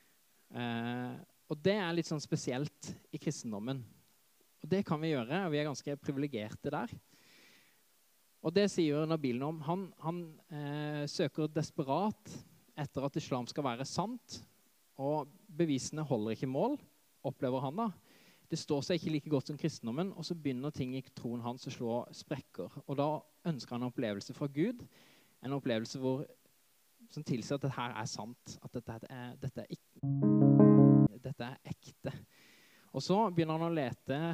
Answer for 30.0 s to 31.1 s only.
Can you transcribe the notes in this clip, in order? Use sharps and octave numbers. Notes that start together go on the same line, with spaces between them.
C#3
G#3 D#4
C#3
G#3 D#4
C#3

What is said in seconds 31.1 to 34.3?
dette er ekte. Og så begynner han å lete